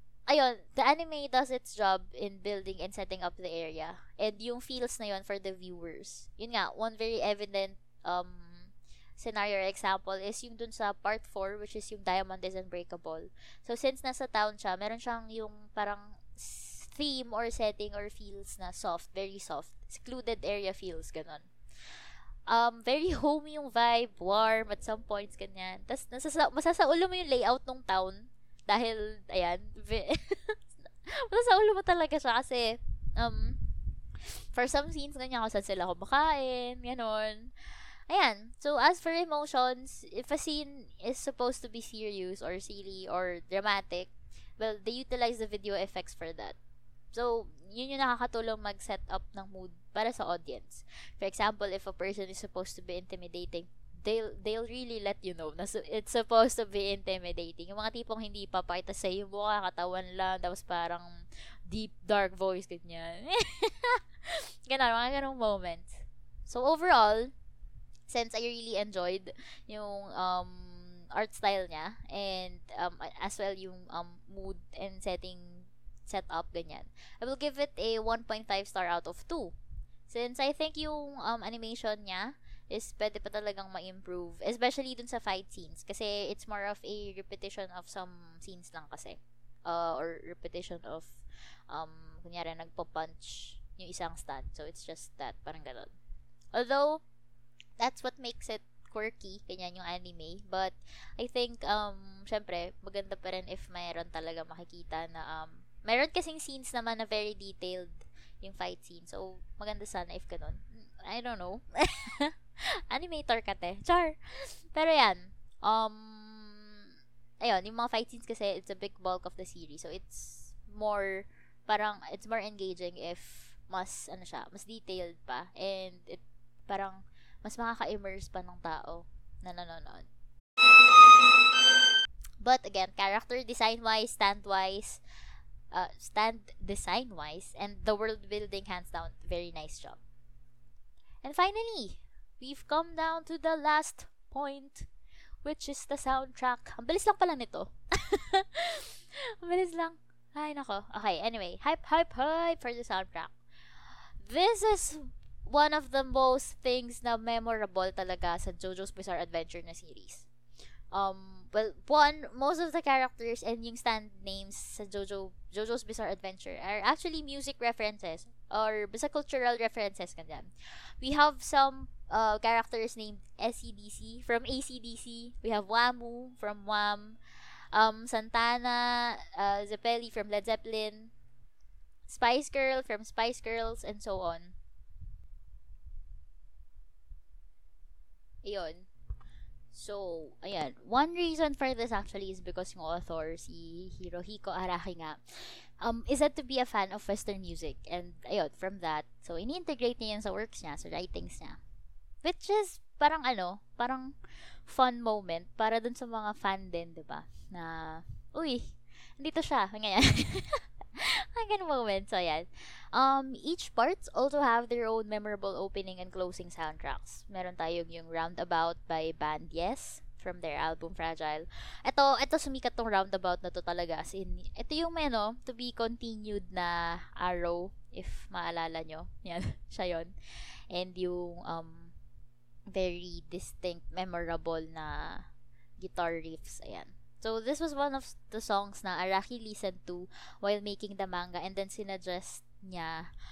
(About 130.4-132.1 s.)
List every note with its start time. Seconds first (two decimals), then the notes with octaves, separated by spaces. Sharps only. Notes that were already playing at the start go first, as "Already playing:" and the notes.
130.59 E6
130.91 D#6
131.22 E6
131.55 G6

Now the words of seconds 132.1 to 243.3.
But, again, character design-wise, stand-wise, uh, stand design-wise, and the world building, hands down, very nice job. And finally, we've come down to the last point, which is the soundtrack. Ang bilis lang pala nito. Ang bilis lang. Ay, nako. Okay, anyway. Hype, hype, hype for the soundtrack. This is one of the most things na memorable talaga sa JoJo's Bizarre Adventure na series. Um, well, one, most of the characters and yung stand names sa JoJo, JoJo's Bizarre Adventure are actually music references or basta cultural references kanyan. We have some uh, characters named SCDC from ACDC. We have Wamu from Wham, um, Santana, uh, Zeppeli from Led Zeppelin, Spice Girl from Spice Girls, and so on. Ayun. So, ayan. One reason for this actually is because yung author, si Hirohiko Araki nga, um, is said to be a fan of Western music. And, ayun, from that, so, ini-integrate niya yan sa works niya, sa writings niya. Which is, parang ano, parang fun moment para dun sa mga fan din, di ba? Na, uy, dito siya, ganyan. Ganun moment. So, ayan. Um, each parts also have their own memorable opening and closing soundtracks. Meron tayong yung Roundabout by Band Yes from their album Fragile. Ito, ito sumikat tong Roundabout na to talaga. As in, ito yung ano, to be continued na Arrow, if maalala nyo. Yan, siya yon And yung um, very distinct, memorable na guitar riffs. Ayan. So, this was one of the songs na Araki listened to while making the manga and then sinuggest niya